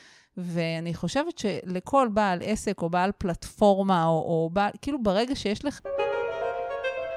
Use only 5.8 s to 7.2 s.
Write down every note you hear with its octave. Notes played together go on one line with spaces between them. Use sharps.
G4 C#5
G#4 A#4
A#4 C5
A#4 E5
C5 F5
C#5
C5
E5